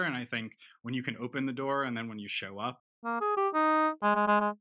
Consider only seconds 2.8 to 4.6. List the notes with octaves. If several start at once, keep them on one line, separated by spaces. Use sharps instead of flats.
A#3
G#4
G4
D#4
G#3
G#3
G#3
G#3